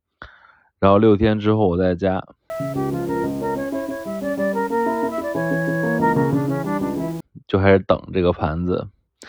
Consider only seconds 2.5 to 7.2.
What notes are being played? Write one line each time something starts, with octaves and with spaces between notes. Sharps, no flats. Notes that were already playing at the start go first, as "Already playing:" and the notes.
Already playing: E5
C#3
C#2 G4
F3 F4
C#2 A#4
C#2
C#4 A#4
C#4 C#5
E4 C#5
E4 C#5
G3 E5
C#4 D5
G3 D5
C#4 A#4
A#3 A#4
E4
E4
E5
E4 D5
E3 C#5
E3
E3
A#3
C#2 A#4
C#3 A#4
C#3 D4
E3 C#4
G3 D4
C#2 D4
E3 E4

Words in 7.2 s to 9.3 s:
就开始等这个盘子，